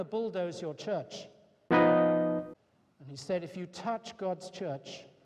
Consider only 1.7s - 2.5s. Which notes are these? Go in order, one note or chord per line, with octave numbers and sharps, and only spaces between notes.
F3 B3 D#4 B4 D#5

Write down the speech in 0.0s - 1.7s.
bulldoze your church.